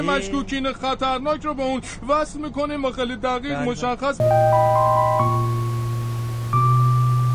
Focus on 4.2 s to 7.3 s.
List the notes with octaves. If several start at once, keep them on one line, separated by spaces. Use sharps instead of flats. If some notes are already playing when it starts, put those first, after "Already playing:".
Already playing: A#2 D#5
G5
B5
C6
B5
A#2 C#6
B2 D6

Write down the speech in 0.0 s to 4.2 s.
مشکوکین خطرناک رو به اون وصل می‌کنیم و خیلی دقیق بله. مشخص